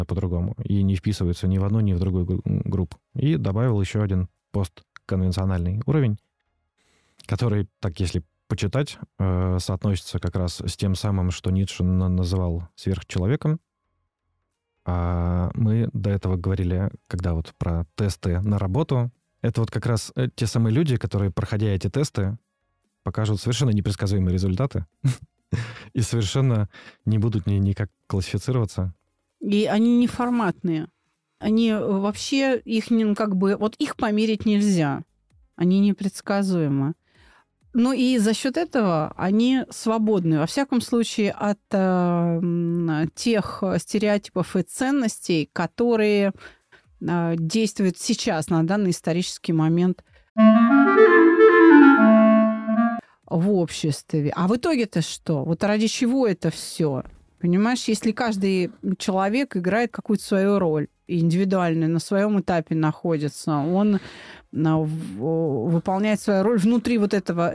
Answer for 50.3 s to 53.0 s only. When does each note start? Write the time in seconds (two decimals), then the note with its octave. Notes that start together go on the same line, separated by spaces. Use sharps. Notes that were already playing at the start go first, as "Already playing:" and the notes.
50.38 A3
50.55 A#3
50.70 C#4
50.86 G4
50.97 A4
51.07 F4
51.18 E4
51.39 A4
51.49 F4
51.60 E4
51.71 D4
51.81 C#4
51.97 A3
52.68 A3
52.76 A#3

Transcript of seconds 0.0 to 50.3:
по-другому и не вписываются ни в одну, ни в другую гру- группу. И добавил еще один постконвенциональный уровень, который, так если почитать, э, соотносится как раз с тем самым, что Ницше на- называл сверхчеловеком, а мы до этого говорили, когда вот про тесты на работу. Это вот как раз э, те самые люди, которые, проходя эти тесты, покажут совершенно непредсказуемые результаты и совершенно не будут ни, никак классифицироваться. И они не форматные. Они э, вообще, их как бы, вот их померить нельзя. Они непредсказуемы. Ну и за счет этого они свободны, во всяком случае, от э, тех стереотипов и ценностей, которые э, действуют сейчас, на данный исторический момент